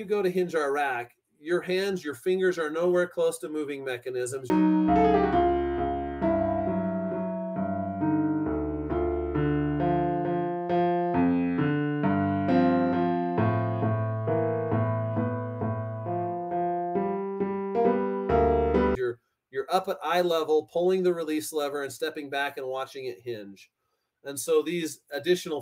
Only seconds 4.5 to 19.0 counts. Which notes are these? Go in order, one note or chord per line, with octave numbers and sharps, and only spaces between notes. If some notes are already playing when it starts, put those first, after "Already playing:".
Already playing: F#3 D#4
C#2
A4
G#4
G4
F#4
C#2 F4
C#2
G2 E4
F#3
F#3
G2
D3 D#4
D2
D2 F4
D3
F3
F3
F3
F2
D3
G2
F3 C4
F3
A2
A2
E3 A#3
A2 B3
A2 B3
A2
F3
F3
G3
G3
A#3
G3 B3
D2 A#3
G3 B3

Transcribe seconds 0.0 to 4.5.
go to hinge our rack, your hands, your fingers are nowhere close to moving mechanisms.